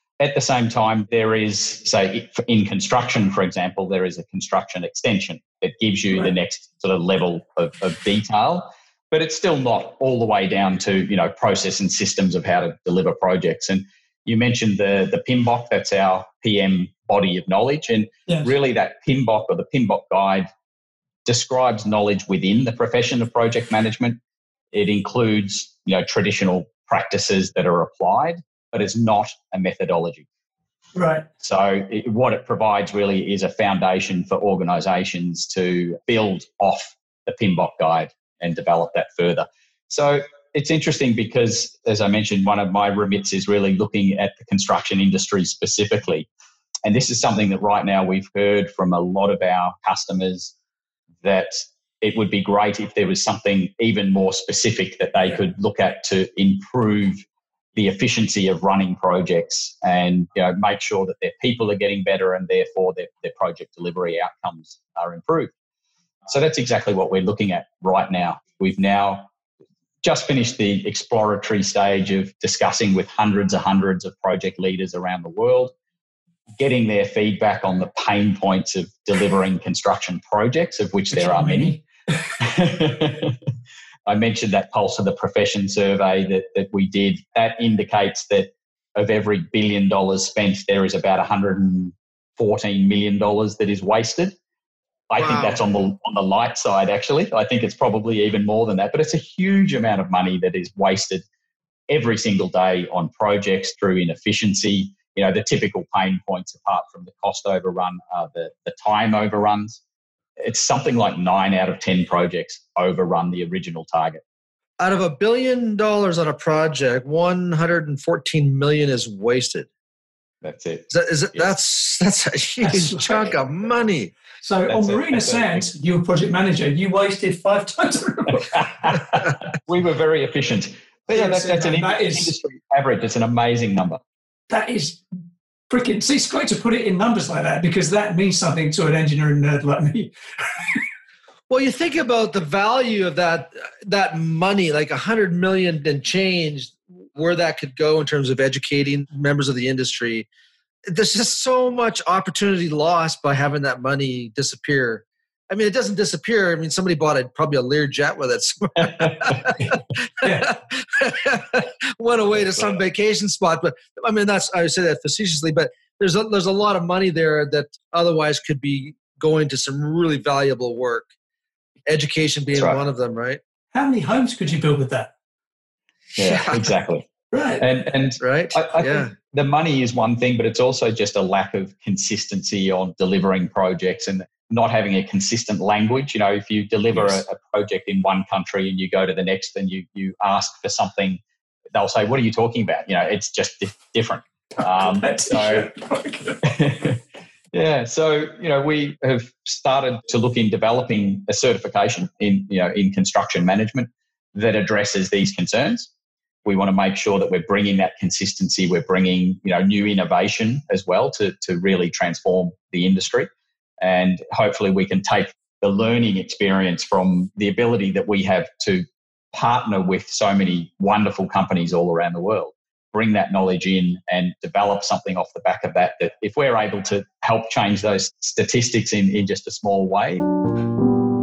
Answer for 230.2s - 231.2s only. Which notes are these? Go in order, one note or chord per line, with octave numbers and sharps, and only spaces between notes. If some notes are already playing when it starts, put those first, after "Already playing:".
Already playing: F#3 D4
A#2
G3 B3